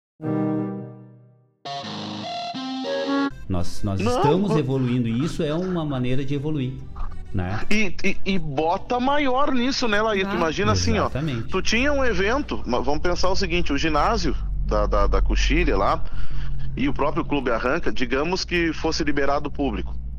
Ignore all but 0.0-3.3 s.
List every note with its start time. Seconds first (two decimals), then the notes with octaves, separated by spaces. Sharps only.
0.22 B2 D#3 G3
1.66 C#5 F5
1.84 D#2 G#2
2.24 E5 F5
2.55 C4
2.84 G4 A#4 C#5
3.06 C#4